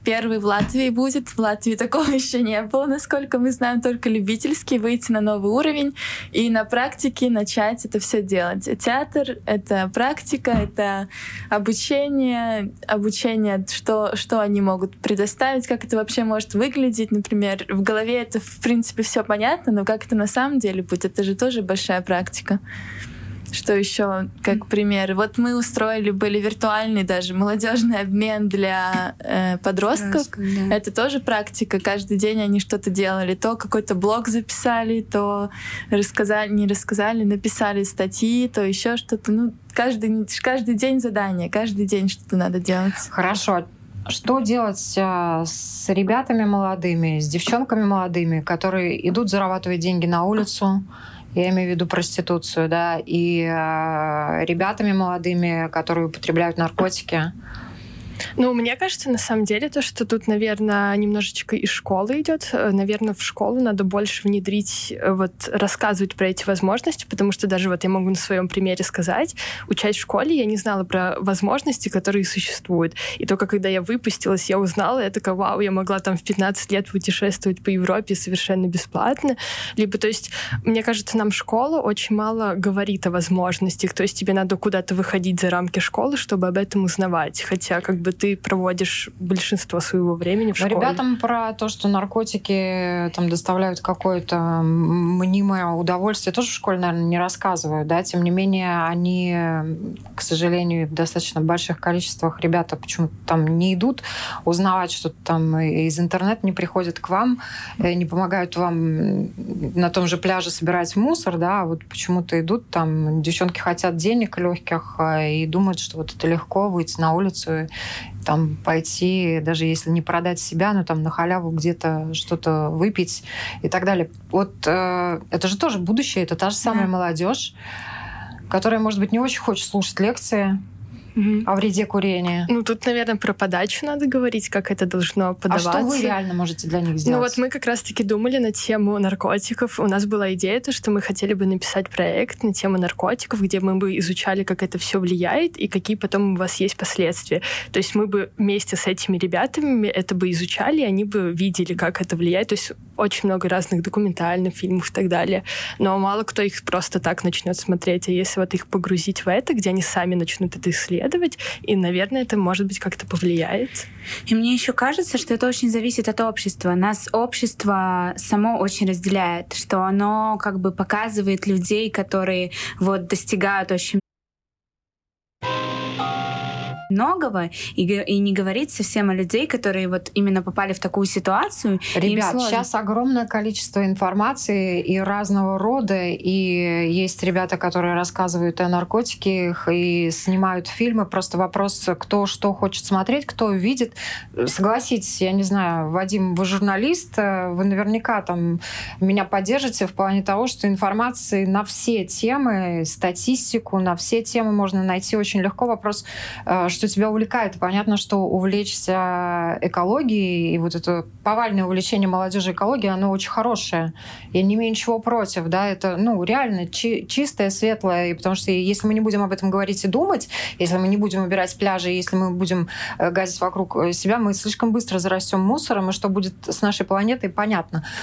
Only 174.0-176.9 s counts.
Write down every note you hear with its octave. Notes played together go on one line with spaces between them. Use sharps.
B1 C3 D#4 C5 B5
F5 G5 C#6 D#6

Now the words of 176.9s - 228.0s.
многого, и, и не говорит совсем о людей, которые вот именно попали в такую ситуацию. Ребят, сейчас огромное количество информации и разного рода, и есть ребята, которые рассказывают о наркотиках и снимают фильмы. Просто вопрос, кто что хочет смотреть, кто видит. Согласитесь, я не знаю, Вадим, вы журналист, э, вы наверняка там меня поддержите в плане того, что информации на все темы, статистику, на все темы можно найти очень легко. Вопрос, э, что тебя увлекает. Понятно, что увлечься экологией и вот это повальное увлечение молодежи экологией, оно очень хорошее. Я не имею ничего против, да, это, ну, реально чи- чистое, светлое, и потому что если мы не будем об этом говорить и думать, если мы не будем убирать пляжи, если мы будем э, газить вокруг э, себя, мы слишком быстро зарастем мусором, и что будет с нашей планетой, понятно.